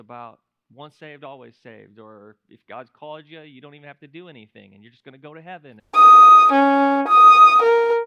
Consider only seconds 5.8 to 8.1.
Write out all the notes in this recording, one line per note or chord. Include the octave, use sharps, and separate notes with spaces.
D#6
C#4
D#6
A#4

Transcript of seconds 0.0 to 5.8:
about once saved, always saved, or if God's called you, you don't even have to do anything and you're just going to go to heaven